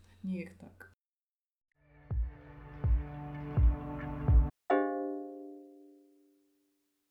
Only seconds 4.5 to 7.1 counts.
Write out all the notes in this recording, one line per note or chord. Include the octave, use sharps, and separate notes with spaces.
D4 G4 G#4 C5 D#5 F5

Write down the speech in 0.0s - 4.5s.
неяк так